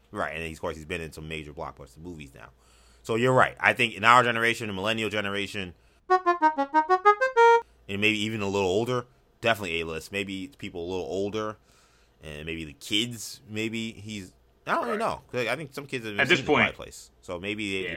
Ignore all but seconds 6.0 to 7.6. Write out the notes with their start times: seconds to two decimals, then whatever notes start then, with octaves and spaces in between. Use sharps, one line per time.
6.10 F#4
6.26 F4
6.42 D#4
6.58 C#4
6.74 D#4
6.89 F#4
7.05 G#4
7.21 C5
7.37 A#4